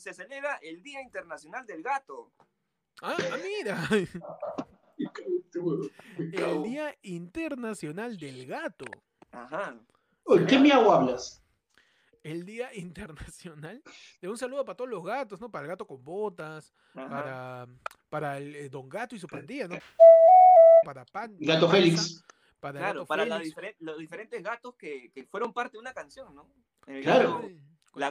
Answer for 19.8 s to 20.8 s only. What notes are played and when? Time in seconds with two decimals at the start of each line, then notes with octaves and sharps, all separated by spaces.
20.00 E5
20.28 F#5
20.56 E5